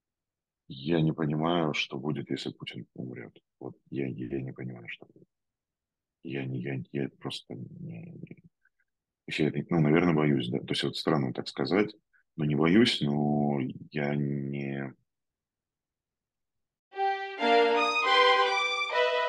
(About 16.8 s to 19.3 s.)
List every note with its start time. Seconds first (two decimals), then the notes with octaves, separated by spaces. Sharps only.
16.95 G4
17.40 A#3 D4 F5
17.79 D#6
18.07 G4 B4 G5 C6
18.48 D6
18.92 B4 D#5 E5